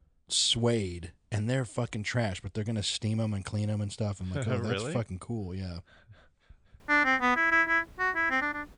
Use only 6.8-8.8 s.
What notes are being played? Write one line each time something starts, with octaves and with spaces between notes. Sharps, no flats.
D4
C4
B3
E4
E4
E4
F#4
E4
C4
D4
D4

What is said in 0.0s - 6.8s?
suede, and they're fucking trash. But they're gonna steam them and clean them and stuff. I'm like, oh, that's Really? fucking cool. Yeah.